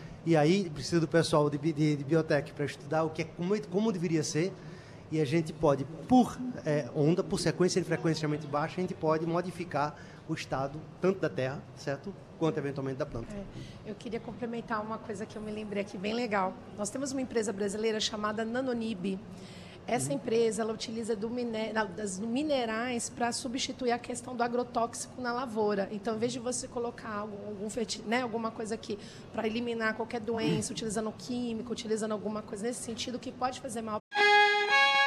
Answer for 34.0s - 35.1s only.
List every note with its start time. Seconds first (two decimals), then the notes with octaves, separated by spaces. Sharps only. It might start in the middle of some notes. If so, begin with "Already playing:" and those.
34.14 G#4 G#5
34.67 C#5 G#5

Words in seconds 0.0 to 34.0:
E aí precisa do pessoal de, de, de biotech para estudar o que é como, como deveria ser e a gente pode, por é, onda, por sequência de frequência extremamente baixa, a gente pode modificar o estado tanto da terra, certo? Quanto eventualmente da planta. É, eu queria complementar uma coisa que eu me lembrei aqui, bem legal. Nós temos uma empresa brasileira chamada Nanonib. Essa uhum. empresa ela utiliza do miné das minerais para substituir a questão do agrotóxico na lavoura. Então, em vez de você colocar algum, algum né, alguma coisa aqui para eliminar qualquer doença, utilizando químico, utilizando alguma coisa nesse sentido que pode fazer mal